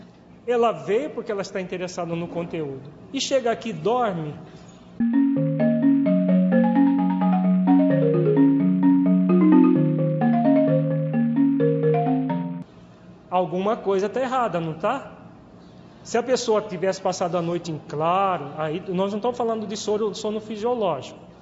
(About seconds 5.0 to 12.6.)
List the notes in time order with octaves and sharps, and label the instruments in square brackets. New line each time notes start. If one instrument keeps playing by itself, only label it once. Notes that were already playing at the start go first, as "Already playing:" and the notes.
Already playing: [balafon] A#3
C#4
D#3
A#3 D#5
C#4
F#3 D#5
F#3 C#5
A#3 C5
G#5
C#4 G#5
A#5
F#3 G#5
A#5
F#3 G#5
F#5
F#3
C#4 F#5
D#5
D#3 C#5
A#4
D#3 F4
G#4
C#4
F#3
C#4
F#3
F#3 F4
D#4
C4 F4
F4
D#3
D#3
A#3 F#5
F5
C#4 D#5
D#5
D#3 C5
D#3
A#3
C#4
D#3 A#4
D#3 A#4
F5
C4 F#5
F3 A#5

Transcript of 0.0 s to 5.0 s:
Ela veio porque ela está interessada no conteúdo. E chega aqui dorme,